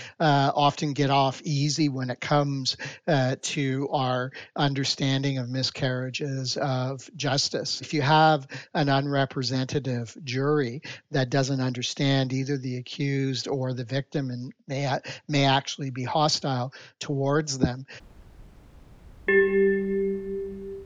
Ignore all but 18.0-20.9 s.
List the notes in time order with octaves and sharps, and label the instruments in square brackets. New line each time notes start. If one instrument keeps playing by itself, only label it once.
[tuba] G3 [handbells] G4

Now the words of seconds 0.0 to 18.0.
uh, often get off easy when it comes uh, to our understanding of miscarriages of justice. If you have an unrepresentative jury that doesn't understand either the accused or the victim and may, may actually be hostile towards them,